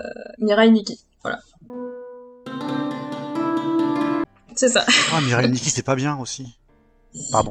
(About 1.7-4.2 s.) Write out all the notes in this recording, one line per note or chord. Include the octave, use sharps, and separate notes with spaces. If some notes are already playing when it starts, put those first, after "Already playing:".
Already playing: B3
C4
D4
C4
D4
D4
E4
E4
D4
F4
E4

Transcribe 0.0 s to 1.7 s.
Mirai Nikki. Voilà,